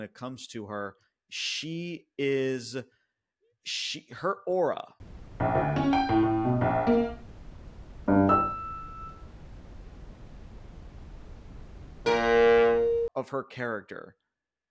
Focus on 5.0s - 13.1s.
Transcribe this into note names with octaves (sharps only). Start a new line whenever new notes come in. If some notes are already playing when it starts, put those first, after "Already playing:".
A#1
D2
C#4
G5
A2
A2
B2
A#1
A#3
G2
E6
A#2 A#4